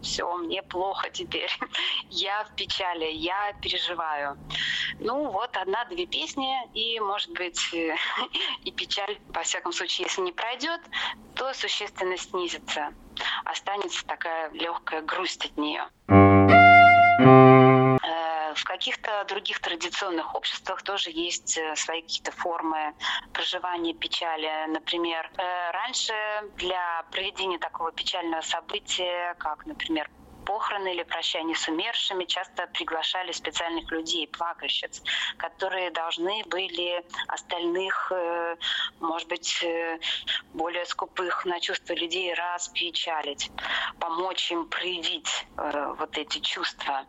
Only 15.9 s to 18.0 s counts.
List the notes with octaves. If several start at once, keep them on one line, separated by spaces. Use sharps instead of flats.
G2
F5
C3